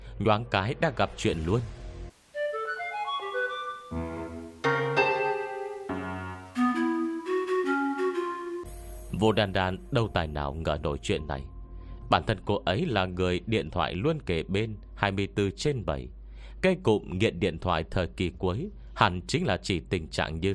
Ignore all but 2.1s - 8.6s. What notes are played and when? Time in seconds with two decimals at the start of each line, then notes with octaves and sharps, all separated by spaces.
2.34 D5
2.52 A4
2.66 F#6
2.78 F5
2.92 G#5
3.06 C#6
3.21 G4
3.33 B4
3.49 D6
3.91 E2
4.64 C#3 C4 A#4
4.97 G4 G#4 C5 A5
5.89 F#2
6.56 B3
6.75 E4
7.25 F#4
7.47 F#4
7.65 C#4
7.98 F#4
8.14 F4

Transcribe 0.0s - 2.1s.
Nhoáng cái đã gặp chuyện luôn.